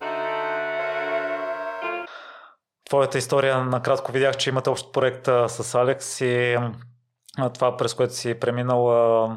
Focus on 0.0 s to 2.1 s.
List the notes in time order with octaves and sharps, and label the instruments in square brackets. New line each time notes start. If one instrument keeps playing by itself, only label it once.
[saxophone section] D3 F#4 F#5 [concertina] D#4 A4 C5 [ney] E5
[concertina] A#4 C5 C#5
[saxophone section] A2 F4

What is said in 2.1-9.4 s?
твоята история. Накратко видях, че имате общ проект с Алекс и това, през което си преминал